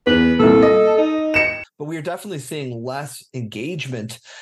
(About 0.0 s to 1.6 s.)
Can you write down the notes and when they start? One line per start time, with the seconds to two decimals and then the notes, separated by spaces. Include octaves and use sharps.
0.07 E2 B4
0.40 C2 A#2 A4
0.62 D#5
0.98 D#4
1.34 C#7 E7